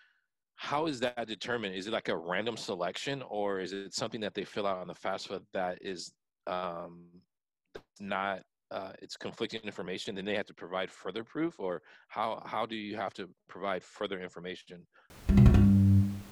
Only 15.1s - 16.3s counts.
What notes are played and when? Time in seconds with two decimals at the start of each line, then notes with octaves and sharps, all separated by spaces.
15.29 G3
15.37 B2
15.46 G3
15.54 G2